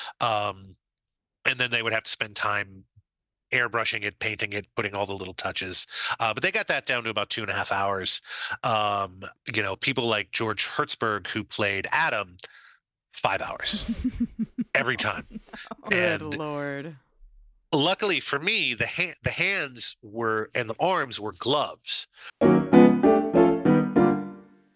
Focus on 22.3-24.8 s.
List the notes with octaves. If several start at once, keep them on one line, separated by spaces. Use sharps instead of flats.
D#3 F#3 A#3 C#4
C#3 F3 G#3 B3
A3 D4 G4
F3 A3 C#4 F4 A4
D#3 G3 B3
D3 G3 A#3 D4 F4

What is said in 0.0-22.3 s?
Um, and then they would have to spend time airbrushing it, painting it, putting all the little touches. Uh, but they got that down to about two and a half hours. Um, you know, people like George Hertzberg, who played Adam, five hours every time. good and lord luckily for me, the hand, the hands were and the arms were gloves,